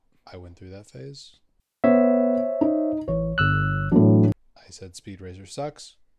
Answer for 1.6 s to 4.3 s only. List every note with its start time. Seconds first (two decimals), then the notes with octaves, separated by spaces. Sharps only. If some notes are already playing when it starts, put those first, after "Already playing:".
1.84 B3 C5 C#5 E5
2.61 D#4
3.08 A1 E3 C#5
3.38 G1 E6 F#6
3.92 A2 E3 F#3 D4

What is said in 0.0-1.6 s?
I went through that phase.